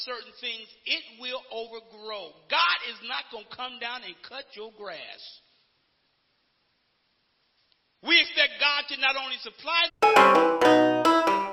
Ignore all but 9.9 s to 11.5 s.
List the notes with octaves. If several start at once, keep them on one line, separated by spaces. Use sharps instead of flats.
A4 G#5
G3 C4 C#4
E3
B2 D#4
E4
G3